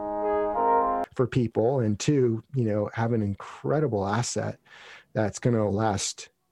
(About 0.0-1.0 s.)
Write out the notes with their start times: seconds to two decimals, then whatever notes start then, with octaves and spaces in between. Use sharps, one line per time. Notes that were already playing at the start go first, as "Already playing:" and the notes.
Already playing: G#3 D#4
0.22 G#4
0.54 G#3 C4 F4 A#4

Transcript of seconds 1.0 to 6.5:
for people and two you know have an incredible asset that's going to last